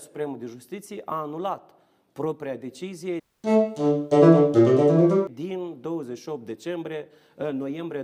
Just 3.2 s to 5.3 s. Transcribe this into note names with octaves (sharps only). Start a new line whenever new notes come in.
A3
D3
D3
E3
D3
A#2
C3
D3
E3
F3
G3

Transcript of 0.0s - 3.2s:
Supremă de Justiție a anulat propria decizie